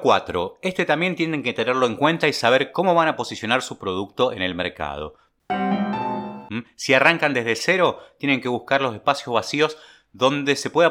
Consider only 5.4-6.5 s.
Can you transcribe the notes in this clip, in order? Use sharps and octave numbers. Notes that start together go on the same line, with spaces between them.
G3 C4 F#5
C#2 G5
B2 G#3 C4 A5
C#2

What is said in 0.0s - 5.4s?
4. Este también tienen que tenerlo en cuenta y saber cómo van a posicionar su producto en el mercado.